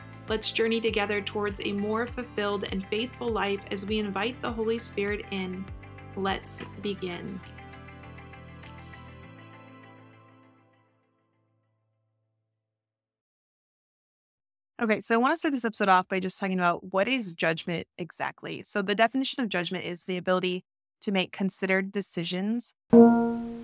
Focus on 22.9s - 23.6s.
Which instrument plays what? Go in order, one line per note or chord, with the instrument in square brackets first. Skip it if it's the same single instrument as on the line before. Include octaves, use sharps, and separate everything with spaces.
[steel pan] A#3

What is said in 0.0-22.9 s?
Let's journey together towards a more fulfilled and faithful life as we invite the Holy Spirit in. Let's begin. Okay, so I want to start this episode off by just talking about what is judgment exactly. So, the definition of judgment is the ability to make considered decisions